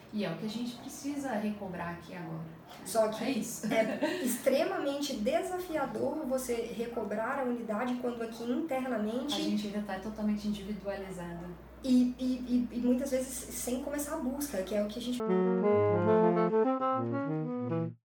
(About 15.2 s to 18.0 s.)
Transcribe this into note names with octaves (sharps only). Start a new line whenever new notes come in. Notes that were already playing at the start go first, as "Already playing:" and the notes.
Already playing: A3
F#3
A#3
G#3
G#2
F3
A3
F3
A3
A3
C4
C4
A#2
C#4
D#3
B3
A#2
E3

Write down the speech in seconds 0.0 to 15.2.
E é o que a gente precisa recobrar aqui agora. Só que é, é extremamente desafiador você recobrar a unidade quando aqui internamente. A gente ainda está totalmente individualizada. E, e, e, muitas vezes sem começar a busca, que é o que a gente